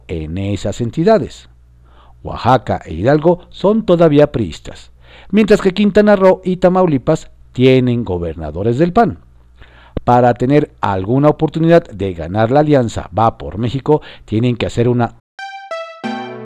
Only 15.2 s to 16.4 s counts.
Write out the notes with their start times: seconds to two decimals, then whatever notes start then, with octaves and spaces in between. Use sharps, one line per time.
15.39 G5
15.71 E5
16.04 B2 A3 G5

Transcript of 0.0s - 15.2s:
en esas entidades. Oaxaca e Hidalgo son todavía priistas, mientras que Quintana Roo y Tamaulipas tienen gobernadores del PAN. Para tener alguna oportunidad de ganar la alianza Va por México, tienen que hacer una